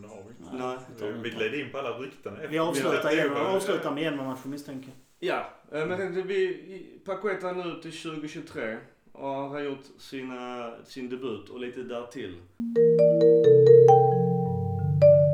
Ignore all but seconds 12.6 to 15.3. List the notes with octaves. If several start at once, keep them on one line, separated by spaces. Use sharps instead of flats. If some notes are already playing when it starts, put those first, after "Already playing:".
Already playing: A#3
E3 A#4
D5
E4
A#4
C3 A4
A#4
C3
G5
F3
G2
D3
D5
D3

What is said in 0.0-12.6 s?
Det har vi inte. Nej. vi gled in på alla rykten. efter- Vi avslutar, Vi- igen, vi- avslutar med en match misstänker Ja, eh, men jag tänkte vi... Paqueta är nu till 2023 och har gjort sina, sin debut och lite därtill.